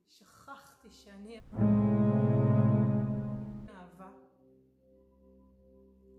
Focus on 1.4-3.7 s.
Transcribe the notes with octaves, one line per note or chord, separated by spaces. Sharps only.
A2 C3 G#3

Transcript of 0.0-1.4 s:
שכחתי שאני